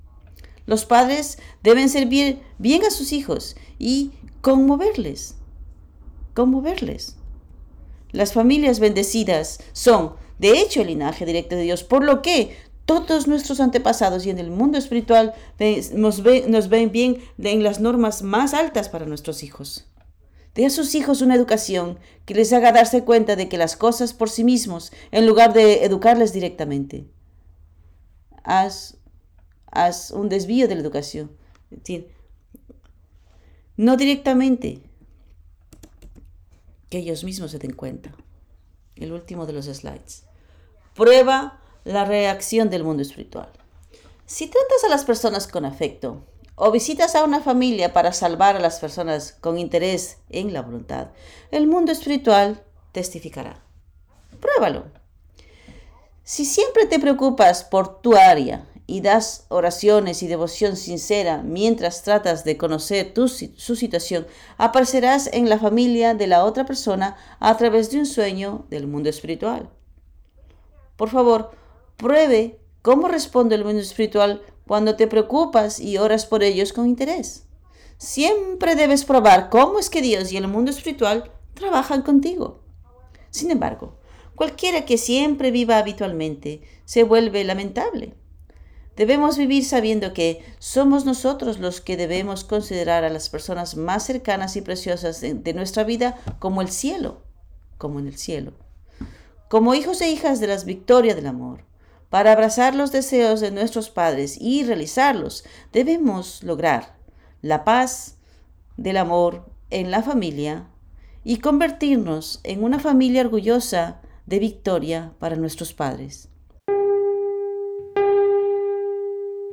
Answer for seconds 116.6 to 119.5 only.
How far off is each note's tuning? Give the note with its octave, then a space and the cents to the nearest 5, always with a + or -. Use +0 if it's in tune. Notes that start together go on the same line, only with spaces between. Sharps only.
G4 +40
G4 +40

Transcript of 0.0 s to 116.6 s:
Los padres deben servir bien a sus hijos y conmoverles, conmoverles. Las familias bendecidas son, de hecho, el linaje directo de Dios, por lo que todos nuestros antepasados y en el mundo espiritual nos, nos ven bien en las normas más altas para nuestros hijos. Dé a sus hijos una educación que les haga darse cuenta de que las cosas por sí mismos, en lugar de educarles directamente. Haz, haz un desvío de la educación. No directamente, que ellos mismos se den cuenta. El último de los slides. Prueba la reacción del mundo espiritual. Si tratas a las personas con afecto, o visitas a una familia para salvar a las personas con interés en la voluntad, el mundo espiritual testificará. Pruébalo. Si siempre te preocupas por tu área y das oraciones y devoción sincera mientras tratas de conocer tu, su situación, aparecerás en la familia de la otra persona a través de un sueño del mundo espiritual. Por favor, pruebe cómo responde el mundo espiritual cuando te preocupas y oras por ellos con interés. Siempre debes probar cómo es que Dios y el mundo espiritual trabajan contigo. Sin embargo, cualquiera que siempre viva habitualmente se vuelve lamentable. Debemos vivir sabiendo que somos nosotros los que debemos considerar a las personas más cercanas y preciosas de, nuestra vida como el cielo, como en el cielo, como hijos e hijas de las victorias del amor. Para abrazar los deseos de nuestros padres y realizarlos, debemos lograr la paz del amor en la familia y convertirnos en una familia orgullosa de victoria para nuestros padres.